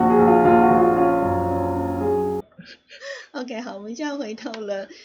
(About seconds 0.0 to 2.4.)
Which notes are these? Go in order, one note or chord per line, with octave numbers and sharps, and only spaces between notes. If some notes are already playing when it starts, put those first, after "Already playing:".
Already playing: A#1 D#2 F#4
G#4
A#1
F4
A#1 F4
F#4
A#1
F4
C#4 F4
F#2
C#4
C#4
F#3 G#4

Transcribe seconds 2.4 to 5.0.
OK，好，我们现在回到了